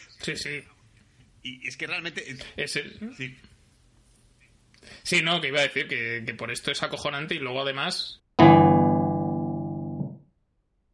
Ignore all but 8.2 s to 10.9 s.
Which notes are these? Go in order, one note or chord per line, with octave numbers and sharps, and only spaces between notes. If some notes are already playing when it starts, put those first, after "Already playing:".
G1 E3 B3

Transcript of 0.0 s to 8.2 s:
Sí, sí. Y es que realmente... Ese- Sí, Sí, no, que iba a decir que, que por esto es acojonante y luego además